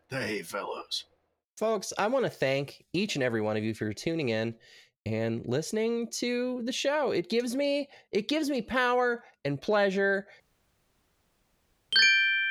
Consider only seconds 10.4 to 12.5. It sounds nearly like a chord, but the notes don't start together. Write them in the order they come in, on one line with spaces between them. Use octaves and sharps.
G7 G6 A6 D7